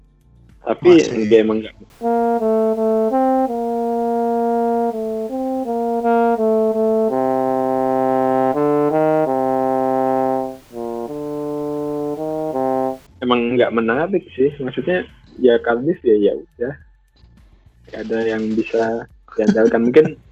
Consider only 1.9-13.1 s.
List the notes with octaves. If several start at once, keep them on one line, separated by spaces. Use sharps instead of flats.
A#3
A3
A3
C4
A#3
A3
C4
A#3
A#3
A3
A3
C3
D3
D#3
C3
A#2
D3
D#3
C3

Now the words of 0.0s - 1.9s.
Tapi Masih. enggak, emang nggak